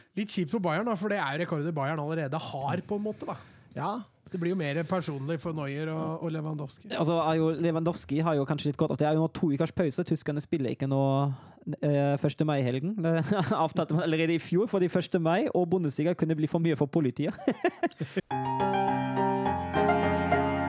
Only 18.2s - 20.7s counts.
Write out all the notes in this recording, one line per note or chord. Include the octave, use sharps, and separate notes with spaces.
C3 G#5
A#5
G3 G#5
G5
C3 G#5
G3 A#5
F2 G#5
C#3 F3 G#3 G5
F5
F2 D#5
C#3 F3 G#3 F5